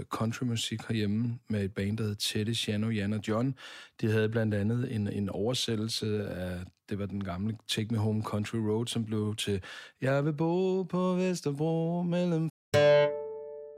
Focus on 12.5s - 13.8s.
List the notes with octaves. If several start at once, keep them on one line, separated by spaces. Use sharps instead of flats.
D3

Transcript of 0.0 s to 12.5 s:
uh, countrymusik herhjemme med et band, der hed Teddy, Shano, Jan og John. De havde blandt andet en, en oversættelse af, det var den gamle Take Me Home Country Road, som blev til Jeg vil bo på Vesterbro mellem